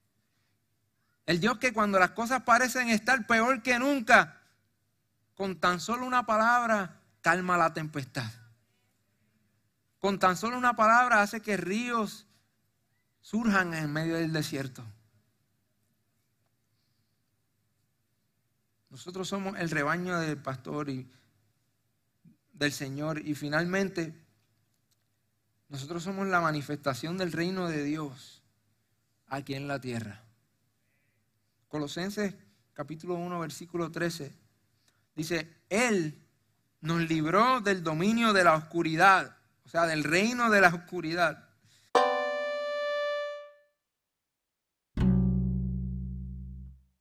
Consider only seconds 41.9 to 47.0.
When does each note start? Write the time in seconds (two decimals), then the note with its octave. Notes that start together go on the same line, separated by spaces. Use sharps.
41.95 B3 C4 D5
44.97 C2 F#3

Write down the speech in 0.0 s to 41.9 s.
El Dios que cuando las cosas parecen estar peor que nunca, con tan solo una palabra calma la tempestad. Con tan solo una palabra hace que ríos surjan en medio del desierto. Nosotros somos el rebaño del pastor y del Señor. Y finalmente, nosotros somos la manifestación del reino de Dios aquí en la tierra. Colosenses capítulo 1, versículo 13. Dice, Él nos libró del dominio de la oscuridad, o sea, del reino de la oscuridad,